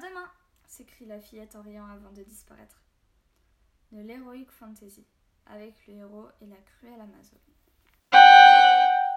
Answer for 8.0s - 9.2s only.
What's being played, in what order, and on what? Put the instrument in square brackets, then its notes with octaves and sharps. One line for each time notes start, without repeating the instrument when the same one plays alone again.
[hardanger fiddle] F#5 G5